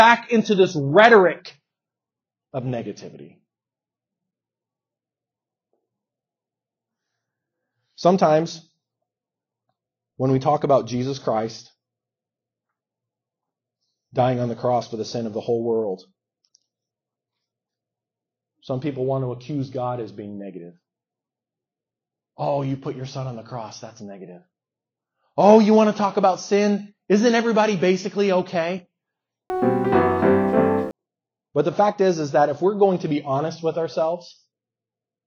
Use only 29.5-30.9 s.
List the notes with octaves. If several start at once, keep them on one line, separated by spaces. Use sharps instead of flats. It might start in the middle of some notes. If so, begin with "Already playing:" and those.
Already playing: F#4
B2 G3 C4
G4
F#2 E3 B3 F#4
G2 E3 G3 C4 G4
G2 E3 A3 C4